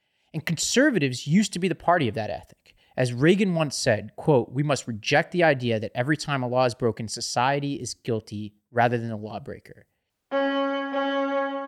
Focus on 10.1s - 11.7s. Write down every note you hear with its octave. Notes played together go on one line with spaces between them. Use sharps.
C#4
C#4